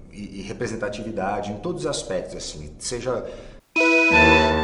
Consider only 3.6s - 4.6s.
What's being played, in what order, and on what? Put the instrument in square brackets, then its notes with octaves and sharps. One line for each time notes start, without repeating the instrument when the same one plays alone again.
[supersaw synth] E4 B4 [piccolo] D#7
[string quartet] D#2 [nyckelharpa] A5